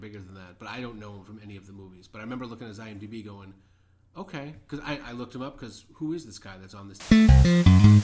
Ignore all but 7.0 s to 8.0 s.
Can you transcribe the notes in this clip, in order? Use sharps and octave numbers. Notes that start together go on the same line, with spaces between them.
A3
C2
F3
F#2
G#2